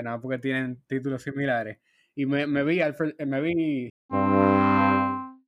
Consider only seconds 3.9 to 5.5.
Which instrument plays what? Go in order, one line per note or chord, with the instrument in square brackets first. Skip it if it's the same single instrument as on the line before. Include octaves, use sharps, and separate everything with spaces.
[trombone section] G2 [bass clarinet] C4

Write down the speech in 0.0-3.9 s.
nada porque tienen títulos similares. Y me, me vi Alfred- me vi